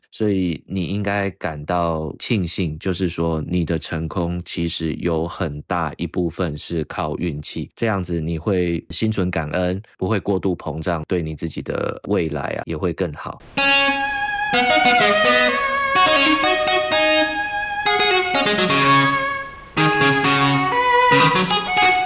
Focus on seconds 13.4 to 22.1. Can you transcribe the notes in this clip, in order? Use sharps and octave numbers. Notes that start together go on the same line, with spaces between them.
C#4 G#5
B3 F#5
D#4
B3
G#3 D#5
B3
C#5
F#4
D#4
C#4
D#4
F#4 D#5
F#4
D#4 G#5
G#4 F#5
G#4
F#4
C#4 D#5
G#3
F#3
C#3
C#5
D#3 G#4
C#3
C#3 F#4
B4
C#3
D#3
F#3
G#4
F#5
G#4
F#4